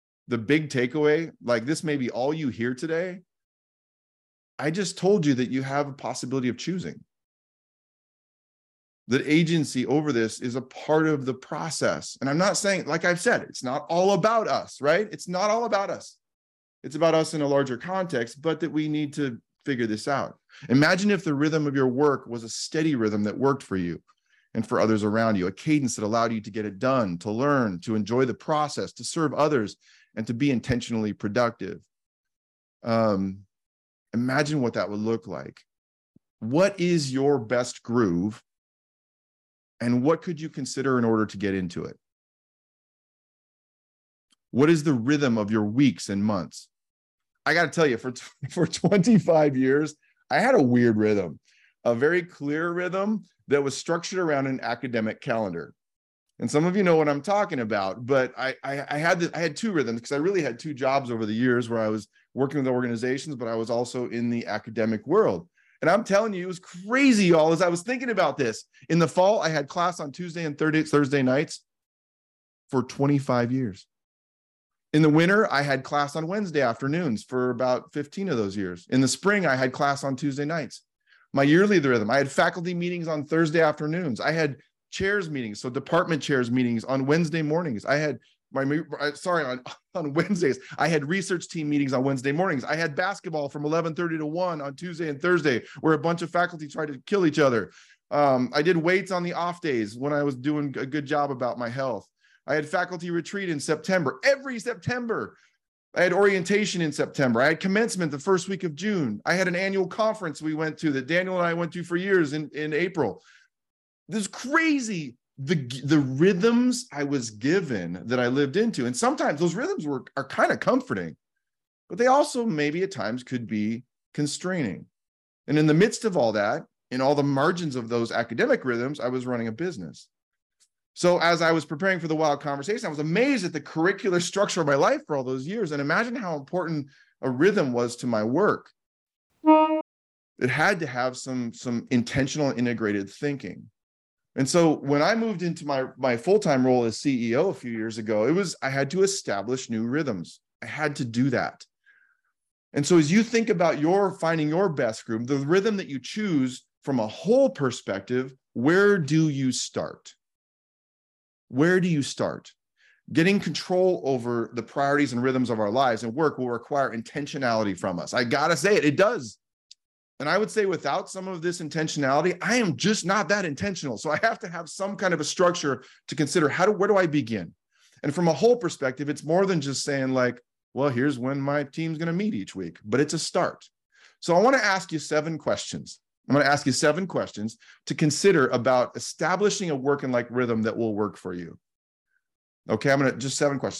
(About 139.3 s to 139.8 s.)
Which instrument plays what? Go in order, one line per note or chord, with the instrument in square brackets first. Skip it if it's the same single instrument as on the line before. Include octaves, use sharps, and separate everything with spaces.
[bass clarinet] D#4